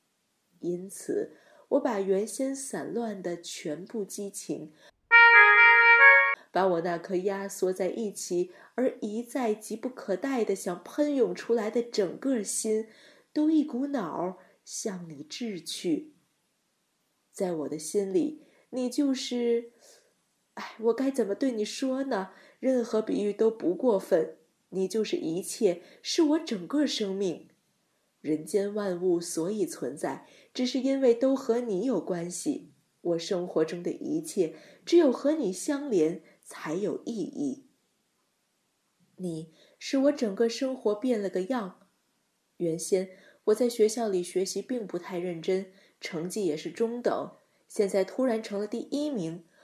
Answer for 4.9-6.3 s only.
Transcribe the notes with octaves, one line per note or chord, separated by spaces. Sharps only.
A#4
G#4
A#4
A#4
C#5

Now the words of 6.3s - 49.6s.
把我那颗压缩在一起而一再急不可待的想喷涌出来的整个心，都一股脑儿向你掷去。在我的心里，你就是……哎，我该怎么对你说呢？任何比喻都不过分。你就是一切，是我整个生命。人间万物所以存在，只是因为都和你有关系。我生活中的一切，只有和你相连，才有意义。你使我整个生活变了个样。原先我在学校里学习并不太认真，成绩也是中等。现在突然成了第一名。